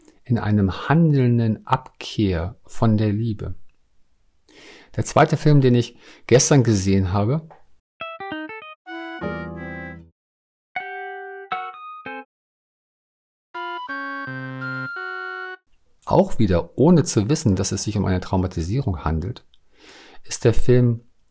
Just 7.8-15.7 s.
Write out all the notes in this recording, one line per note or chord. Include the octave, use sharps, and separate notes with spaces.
E5
G4
D#4
A4
D#5
E4 F#5
E2 G3 A#3 F4 G#4 A#4 D5
C4 E4
G4 F#5
F#4 A#4 F#5 E6
D#6
C4 A4 C5 G#5
F4 B5
C#4 G6
C3
F6
F#4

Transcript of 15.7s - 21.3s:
auch wieder ohne zu wissen, dass es sich um eine Traumatisierung handelt, ist der Film